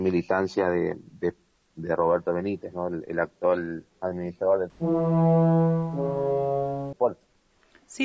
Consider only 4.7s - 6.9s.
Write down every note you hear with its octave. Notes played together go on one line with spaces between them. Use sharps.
E3
C#3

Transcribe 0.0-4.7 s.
de militancia de, de, de Roberto Benítez, ¿no? El, el, actual administrador del